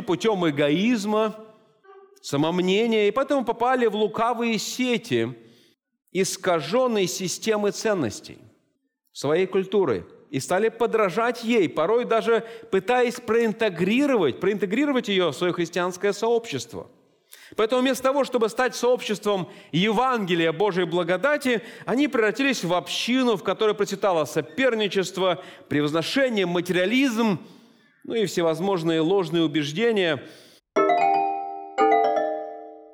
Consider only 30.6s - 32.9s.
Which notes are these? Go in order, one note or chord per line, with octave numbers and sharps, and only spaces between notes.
D#4 G4 A#4 D#5
F5
A5
G5
A5
D#4 A4 C5 G5
F5
D5
D#5